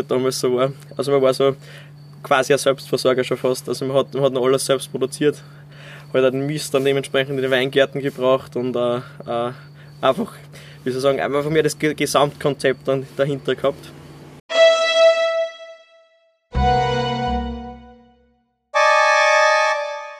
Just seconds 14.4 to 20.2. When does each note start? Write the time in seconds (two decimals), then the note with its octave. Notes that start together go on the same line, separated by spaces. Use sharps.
14.54 E5
16.55 C2 A#3 B4 F#5
18.75 D5 D#5 G#5 A5 C#6 D6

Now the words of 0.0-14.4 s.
halt damals so war. Also man war so quasi ein Selbstversorger schon fast, also man hat, man hat noch alles selbst produziert, hat halt den Mist dann dementsprechend in die Weingärten gebracht und äh, äh einfach, wie soll ich sagen, einfach mehr das Gesamtkonzept dann dahinter gehabt.